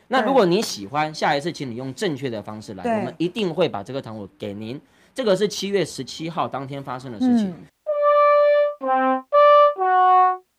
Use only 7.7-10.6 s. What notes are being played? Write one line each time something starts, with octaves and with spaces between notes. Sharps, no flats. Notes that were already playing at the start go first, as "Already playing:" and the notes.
D5
C4
D5
F#4